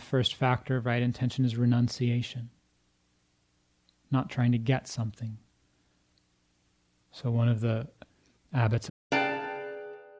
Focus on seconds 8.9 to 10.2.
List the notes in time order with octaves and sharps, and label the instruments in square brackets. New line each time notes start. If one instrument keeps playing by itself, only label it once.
[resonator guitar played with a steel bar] G#4 B4 D5 F5 G5 A5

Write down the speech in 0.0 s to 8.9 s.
first factor of right intention is renunciation. Not trying to get something. So one of the abbots